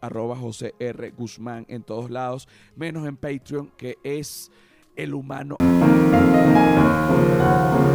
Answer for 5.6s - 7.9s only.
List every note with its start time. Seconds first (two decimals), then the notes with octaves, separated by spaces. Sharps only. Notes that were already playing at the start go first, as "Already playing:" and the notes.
Already playing: F2
5.81 D#3 A#3
6.12 F2 F5
6.34 D#5
6.44 D#3 A#3
6.55 G#5
6.77 D#2
7.09 C#3 F3 A#3
7.39 D#2 F#5
7.72 C#3 F3 A#3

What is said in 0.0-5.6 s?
Arroba José R. Guzmán en todos lados. Menos en Patreon, que es. El humano